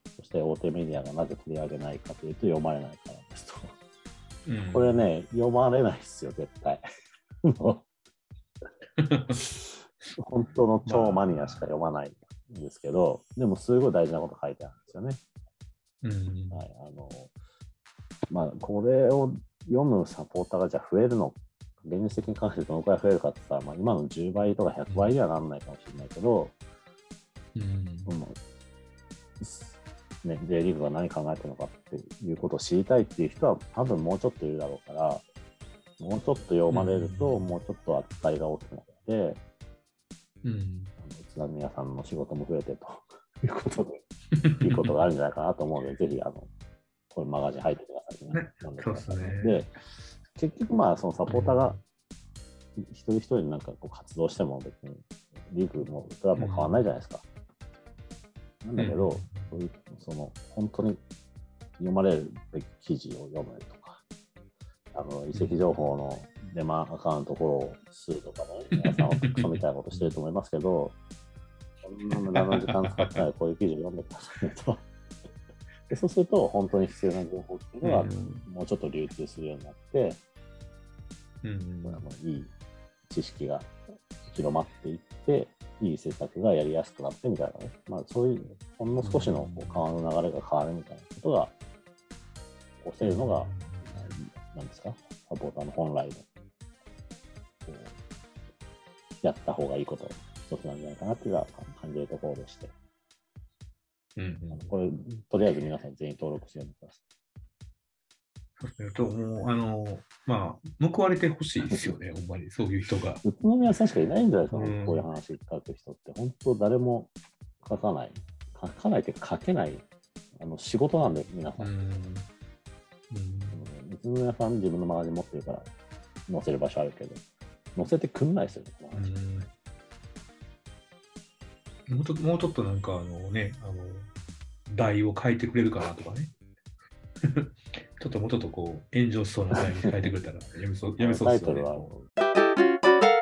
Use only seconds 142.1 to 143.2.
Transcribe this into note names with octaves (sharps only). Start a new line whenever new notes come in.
G4 B4 E5
E4 G4 A4 D#5
C#4 F4 F#4
C#4 F#4 D5 B5
A4 A#4 F5 F#5